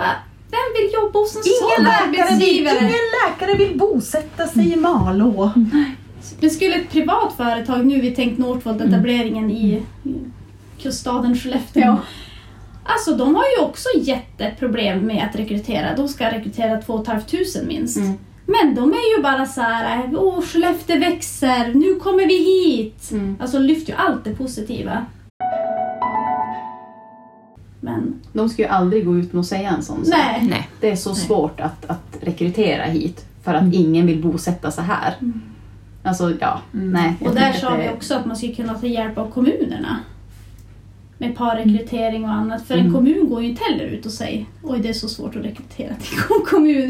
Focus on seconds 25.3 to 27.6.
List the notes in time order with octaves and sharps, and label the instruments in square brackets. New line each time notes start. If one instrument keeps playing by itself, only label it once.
[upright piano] F#5
E5
F#5
F#5
B5
A5
F#5
A5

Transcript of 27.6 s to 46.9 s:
Men De ska ju aldrig gå ut att säga en sån sak. nej. Nej. Det är så svårt att, att rekrytera hit för att ingen vill bosätta sig här. Alltså ja, nej. jag Och där sa det vi också att man skulle kunna ta hjälp av kommunerna. Med parrekrytering och annat. För en Mm. kommun går ju inte heller ut och säger oj det är så svårt att rekrytera till en kommun.